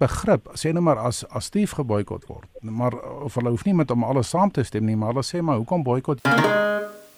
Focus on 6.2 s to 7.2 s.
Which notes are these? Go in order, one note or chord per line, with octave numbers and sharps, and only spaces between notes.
C#3
A#3
D#3
G#3